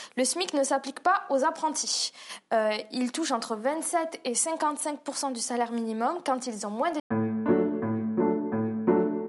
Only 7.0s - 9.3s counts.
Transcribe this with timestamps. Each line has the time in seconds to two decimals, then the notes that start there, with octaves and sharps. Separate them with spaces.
7.10 A2
7.46 F#3 A3 D4
7.82 A2
8.17 F#3 A3 D4
8.52 A2
8.87 F#3 A3 D4